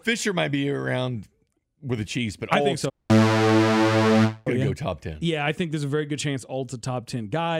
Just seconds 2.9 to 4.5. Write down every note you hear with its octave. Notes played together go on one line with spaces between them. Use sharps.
A2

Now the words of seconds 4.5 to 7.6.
Going to yeah. go top ten. Yeah, I think there's a very good chance Alt's a top ten guy.